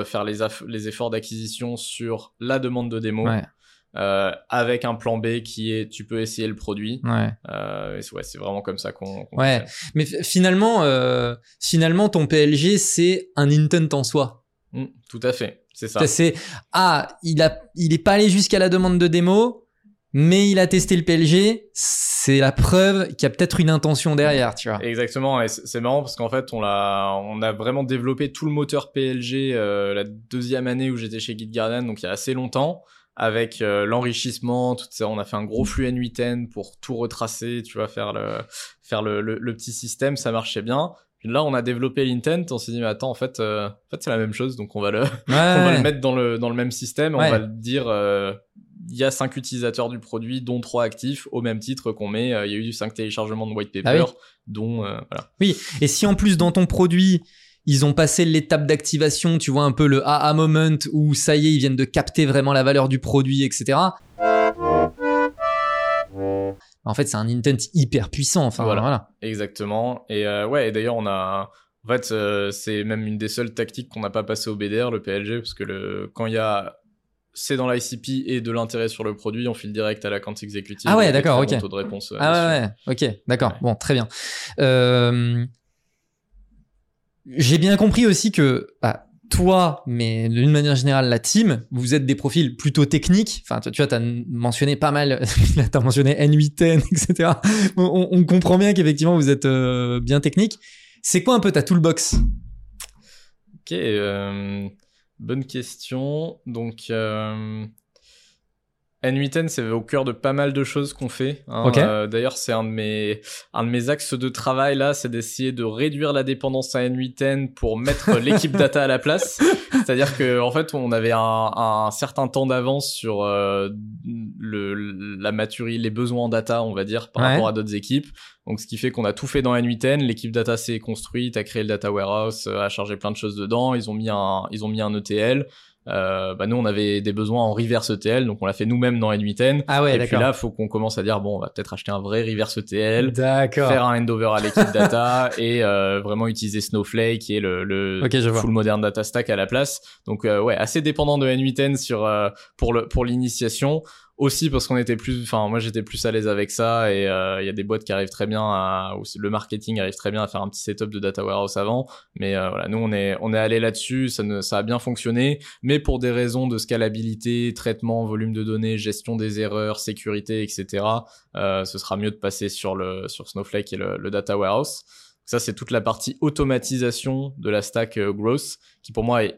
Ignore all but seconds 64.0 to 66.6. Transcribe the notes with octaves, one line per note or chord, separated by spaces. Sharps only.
A3 E4 C5 F5
E2 D#3 F4
D4 B4
D5 E5
G2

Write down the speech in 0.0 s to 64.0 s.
faire les, les efforts d'acquisition sur la demande de démo. Euh, avec un plan B qui est tu peux essayer le produit. Ouais. Euh, ouais, c'est vraiment comme ça qu'on. ouais. Mais finalement, euh, finalement, ton PLG c'est un intent en soi. Mmh, tout à fait. C'est ça. C'est ah, il a, il est pas allé jusqu'à la demande de démo mais il a testé le PLG, c'est la preuve qu'il y a peut-être une intention derrière, tu vois. Exactement, et c'est marrant parce qu'en fait, on l'a, on a vraiment développé tout le moteur PLG euh, la deuxième année où j'étais chez GitGuardian, donc il y a assez longtemps, avec euh, l'enrichissement, tout ça. On a fait un gros flux N8N pour tout retracer, tu vois, faire le, faire le, le, petit système, ça marchait bien. Puis là, on a développé l'intent, on s'est dit, mais attends, en fait, euh, en fait, c'est la même chose, donc on va le, on va le mettre dans le, dans le même système, on va le dire, il y a cinq utilisateurs du produit, dont trois actifs, au même titre qu'on met, euh, il y a eu cinq téléchargements de white paper, ah dont euh, voilà. Oui, et si en plus dans ton produit ils ont passé l'étape d'activation, tu vois un peu le AA moment où ça y est, ils viennent de capter vraiment la valeur du produit, etc.